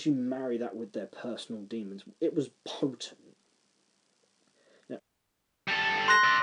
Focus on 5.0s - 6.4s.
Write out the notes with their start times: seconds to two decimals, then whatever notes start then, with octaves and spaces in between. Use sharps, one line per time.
5.68 G3 A4
6.08 C6 F#6 A#6
6.24 D5 E5